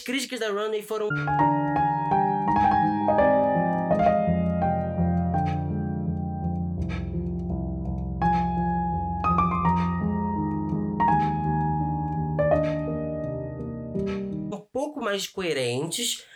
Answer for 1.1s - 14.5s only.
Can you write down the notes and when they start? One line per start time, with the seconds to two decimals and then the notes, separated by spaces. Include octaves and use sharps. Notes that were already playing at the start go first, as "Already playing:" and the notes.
Already playing: D3 F6
1.27 G#5
1.39 D4 A#5
1.75 D4 G#5
2.11 G3 G5
2.47 G#2 A#5
2.56 G#5
2.64 G5
2.71 G#5
2.83 G#2
3.08 D#5
3.18 C4 D5
3.55 F3
3.90 G#3 D#5
3.99 F5
4.06 D#5
4.27 F2
4.62 C3 G5
4.98 F2
5.34 D3 G5
5.70 G#3
6.06 F2
6.42 F2
6.77 C2
7.13 F3
7.50 C2
7.85 C2
8.22 F3 G#5
8.57 F3
8.92 F2
9.24 F2 D#6
9.38 D6
9.51 C6
9.65 F2 A#5
10.01 G#3
10.36 D#3
10.72 G#3
11.00 A#5
11.08 D#2 G#5
11.44 D#2
11.80 D4
12.16 D#2
12.39 D5
12.51 D4 D#5
12.87 A#3
13.23 C3
13.59 A#3
13.95 G3
14.31 D#3